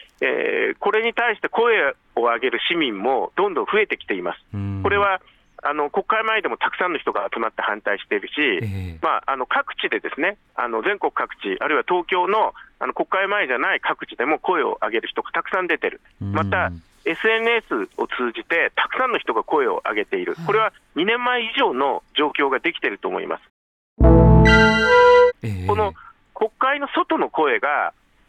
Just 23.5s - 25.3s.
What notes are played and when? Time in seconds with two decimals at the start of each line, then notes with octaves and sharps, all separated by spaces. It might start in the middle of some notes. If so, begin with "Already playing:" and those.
24.01 B1 E3 A3
24.45 F6 G6 B6
24.87 B4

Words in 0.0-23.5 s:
えー、これに対して声を上げる市民もどんどん増えてきています。これはあの国会前でもたくさんの人が集まって反対しているし、えー、まあ、あの各地でですねあの全国各地、あるいは東京のあの国会前じゃない各地でも声を上げる人がたくさん出てる、また SNS を通じてたくさんの人が声を上げている、これは2年前以上の状況ができていると思います。